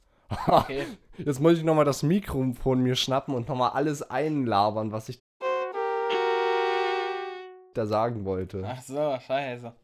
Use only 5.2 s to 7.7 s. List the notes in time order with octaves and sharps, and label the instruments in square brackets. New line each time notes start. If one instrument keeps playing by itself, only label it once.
[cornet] F#4 [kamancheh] C5
[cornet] G4 [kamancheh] A#4
[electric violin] F#4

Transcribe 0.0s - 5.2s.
Okay. Jetzt muss ich nochmal das Mikro von mir schnappen und nochmal alles einlabern, was ich